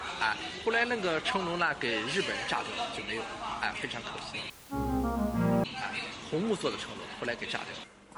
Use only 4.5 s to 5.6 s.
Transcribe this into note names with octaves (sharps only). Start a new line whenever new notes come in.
C2 A#2 G#3 C#4
C4
A#3
G#3
A#2 F3 G3 A#3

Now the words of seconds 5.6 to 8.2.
啊，红木做的城楼，后来给炸掉了。